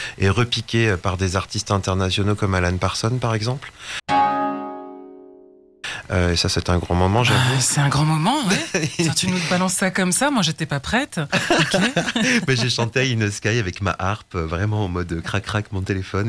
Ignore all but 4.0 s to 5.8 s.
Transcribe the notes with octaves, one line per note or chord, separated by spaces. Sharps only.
G#3 C#4 D#4 F#4 G#4